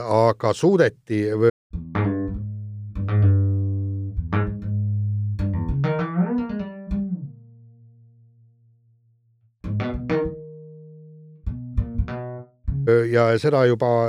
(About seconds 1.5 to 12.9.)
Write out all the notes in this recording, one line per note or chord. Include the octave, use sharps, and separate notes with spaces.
E2
G#2
G2
G2
G#2
G2
G#2
G2
E2
G#2
G#2
G#2
G2
E2
C#3
D#3
E3
B3
A#3
G#3
G3
G3
A#2
G#2
B2
B2
D#3
D#3
B2
A#2
A#2
B2
C#3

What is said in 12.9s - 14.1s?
ja seda juba